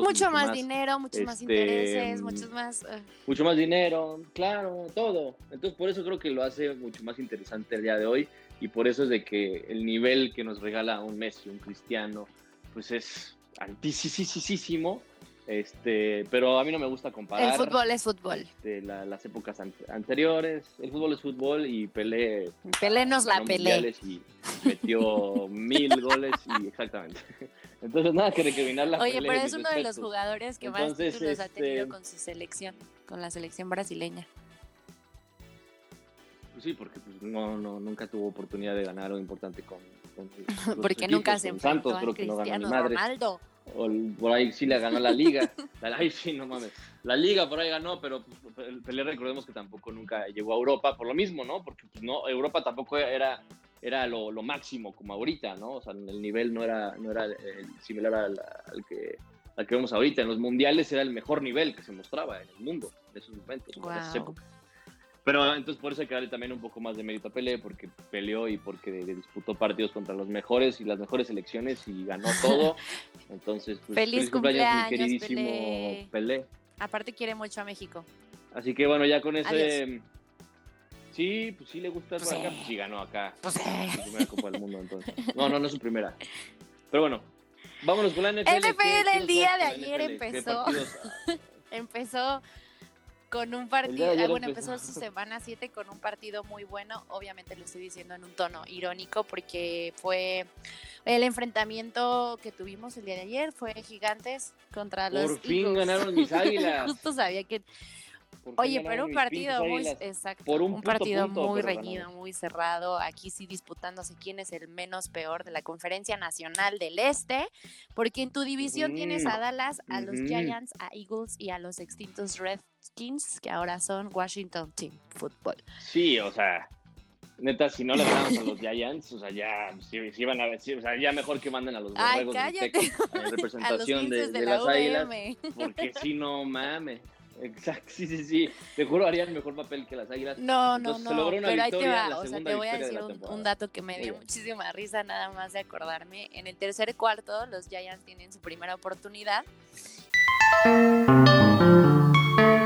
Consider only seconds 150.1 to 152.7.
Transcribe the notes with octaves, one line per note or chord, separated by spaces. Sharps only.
B6
C6
A5
E5
A#3
C3
D5
G#2
F3
D3
C#6
A3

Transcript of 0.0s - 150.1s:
Mucho más dinero, muchos más este, intereses, mm, muchos más... eh, mucho más dinero, claro, todo. Entonces por eso creo que lo hace mucho más interesante el día de hoy y por eso es de que el nivel que nos regala un Messi, un Cristiano, pues es altísimo. Este, pero a mí no me gusta comparar el fútbol es fútbol. este, la- las épocas an- anteriores. El fútbol es fútbol y Pelé Pelé nos la pelé. y metió mil goles y exactamente. Entonces nada que recriminar la Oye, Pelé, pero es uno de los jugadores que Entonces, más títulos ha este- tenido con su selección, con la selección brasileña. Pues sí, porque pues, no, no, nunca tuvo oportunidad de ganar algo importante con, con con Porque nunca equipos, se enfrentó Santos, a creo que no ganó madre. O el- por ahí sí le ganó la liga. La, ay, sí, no mames. La liga por ahí ganó, pero el Pelé recordemos que tampoco nunca llegó a Europa por lo mismo, ¿no? Porque pues, no, Europa tampoco era, era lo, lo máximo como ahorita, ¿no? O sea, el nivel no era, no era eh, similar al, al que, al que vemos ahorita. En los mundiales era el mejor nivel que se mostraba en el mundo en esos momentos, en esas épocas. Pero entonces por eso hay que darle también un poco más de mérito a Pelé, porque peleó y porque disputó partidos contra los mejores y las mejores selecciones y ganó todo. Entonces, pues, Feliz mi cumpleaños, queridísimo Pelé. Pelé. Aparte quiere mucho a México. Así que bueno, ya con ese... Adiós. Sí, pues sí le gusta Pues acá, sí. pues sí ganó acá. Pues, Su primera Copa del Mundo, entonces. No, no, no es su primera. Pero bueno, vámonos con la NFL. NFL ¿Qué- qué el día de ayer empezó. empezó con un partido, ah, bueno, empezó. empezó su semana 7 con un partido muy bueno, obviamente lo estoy diciendo en un tono irónico porque fue el enfrentamiento que tuvimos el día de ayer, fue Gigantes contra los Por fin Eagles. ganaron mis águilas. Justo sabía que ¿Por qué Oye, pero un partido muy exacto, Por un un, partido punto, muy reñido, muy cerrado, aquí sí disputándose quién es el menos peor de la Conferencia Nacional del Este, porque en tu división Ujú. tienes a Dallas, a los. Giants, a Eagles y a los extintos Redskins, que ahora son Washington Team Football. Sí, o sea, neta, si no le ganamos a los Giants, o sea, ya, si, si iban a ver, sí, o sea, ya mejor que manden a los borregos. Tec en a representación de, 15 de, de la las águilas, porque si no mames. Exacto, sí, sí, sí. Te juro, haría el mejor papel que las águilas. No, no, Entonces, no. Pero ahí te va. O sea, te voy a de decir la un, un dato que me dio muchísima risa nada más de acordarme. En el tercer cuarto, los Giants tienen su primera oportunidad.